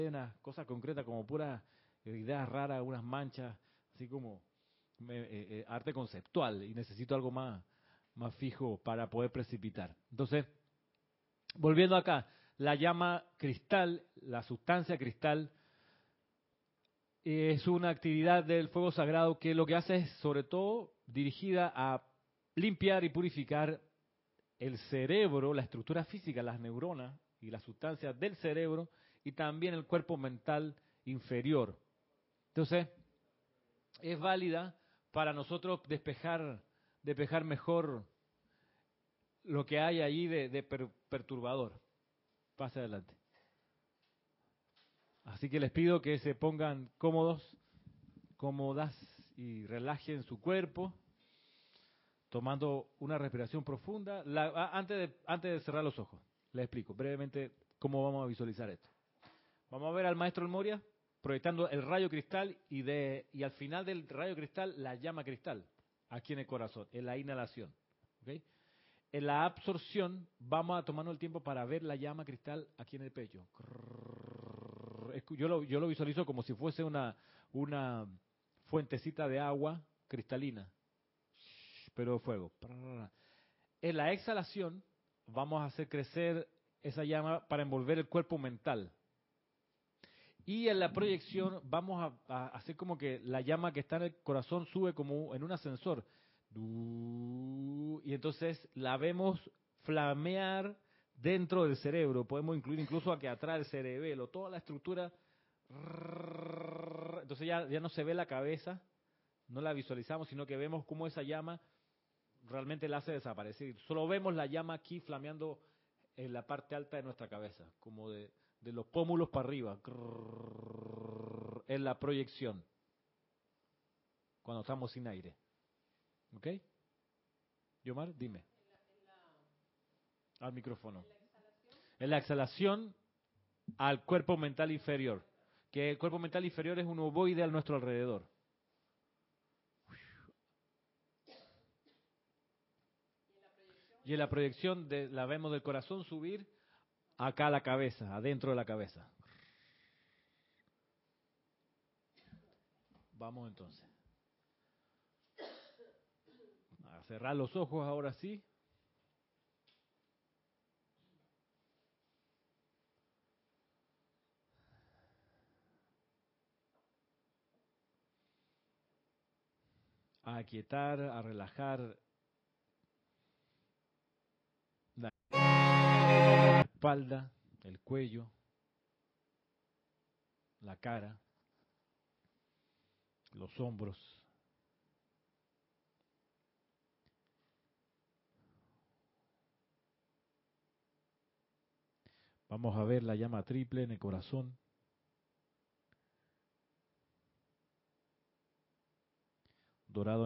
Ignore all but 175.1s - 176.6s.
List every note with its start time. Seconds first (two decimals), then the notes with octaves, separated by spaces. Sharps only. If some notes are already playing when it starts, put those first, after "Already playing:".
175.33 C#3 F3 G#3 C#5
176.06 C5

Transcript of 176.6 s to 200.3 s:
espalda, el cuello, la cara, los hombros. Vamos a ver la llama triple en el corazón. Dorado